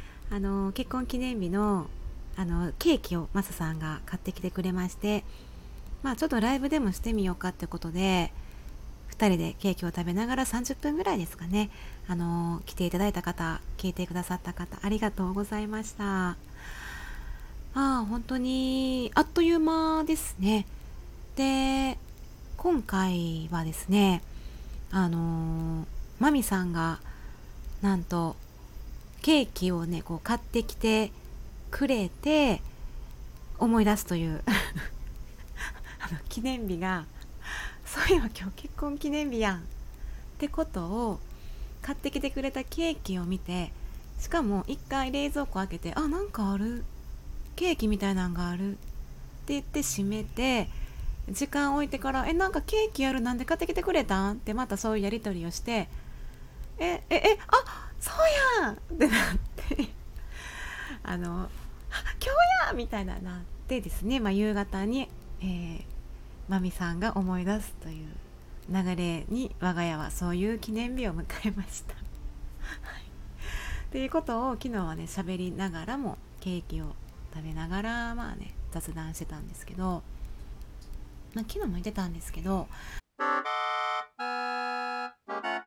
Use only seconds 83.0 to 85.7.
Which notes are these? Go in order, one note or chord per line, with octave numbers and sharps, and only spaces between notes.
C4 D4 G4 A4 C#5 D5
A4 D#5 F#5 C6 D6
B3 G#5 E6 F6
G#3 A#3 C#4 G4
A3 C#4 F4 F#5 A#5 F#6